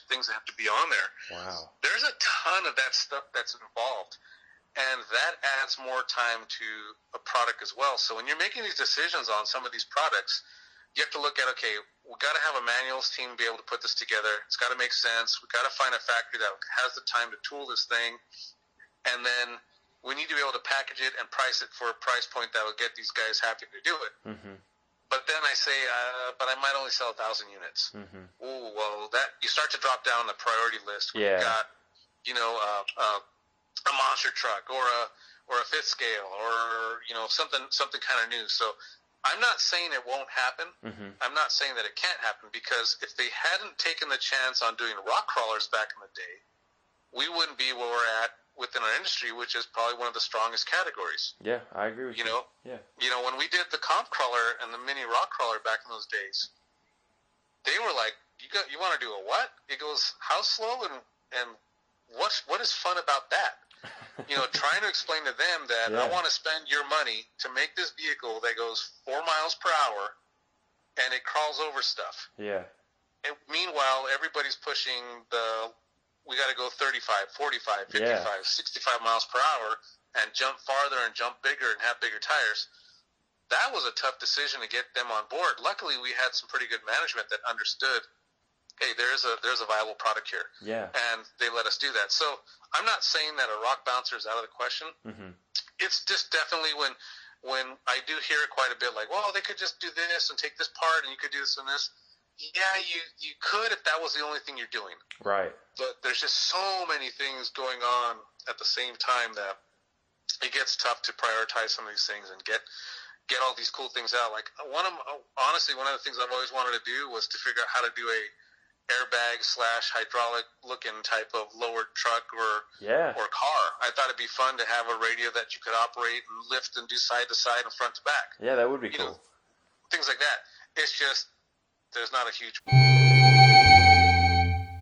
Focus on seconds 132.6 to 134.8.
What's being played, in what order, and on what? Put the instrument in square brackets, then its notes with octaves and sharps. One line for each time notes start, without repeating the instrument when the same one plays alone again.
[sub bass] C3 [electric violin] G5 C#7
[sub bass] F2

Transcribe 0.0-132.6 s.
of things that have to be on there. Wow. there's a ton of that stuff that's involved and that adds more time to a product as well. So when you're making these decisions on some of these products you have to look at okay we've got to have a manuals team be able to put this together. It's got to make sense. We've got to find a factory that has the time to tool this thing. And then we need to be able to package it and price it for a price point that will get these guys happy to do it. Mm-hmm. But then I say, uh, but I might only sell a thousand units. Mm-hmm. Oh well, that you start to drop down the priority list. When Yeah. You got, you know, uh, uh, a monster truck or a or a fifth scale or you know something something kind of new. So I'm not saying it won't happen. Mm-hmm. I'm not saying that it can't happen because if they hadn't taken the chance on doing rock crawlers back in the day, we wouldn't be where we're at within our industry, which is probably one of the strongest categories. Yeah, I agree with you. You know, Yeah. you know, when we did the comp crawler and the mini rock crawler back in those days, they were like, "You got, you want to do a what?" It goes, "How slow and and what's what is fun about that?" You know, trying to explain to them that Yeah. I want to spend your money to make this vehicle that goes four miles per hour and it crawls over stuff. Yeah. And meanwhile, everybody's pushing the we got to go 35, 45, 55, Yeah. 65 miles per hour and jump farther and jump bigger and have bigger tires. That was a tough decision to get them on board. Luckily, we had some pretty good management that understood, hey, there's a there's a viable product here, Yeah. and they let us do that. So I'm not saying that a rock bouncer is out of the question. Mm-hmm. It's just definitely when when I do hear it quite a bit, like, well, they could just do this and take this part, and you could do this and this. Yeah, you you could if that was the only thing you're doing Right. but there's just so many things going on at the same time that it gets tough to prioritize some of these things and get get all these cool things out. Like one of honestly, one of the things I've always wanted to do was to figure out how to do a airbag slash hydraulic looking type of lowered truck or Yeah. or car. I thought it'd be fun to have a radio that you could operate and lift and do side to side and front to back Yeah, that would be you cool. know, things like that. It's just there's not a huge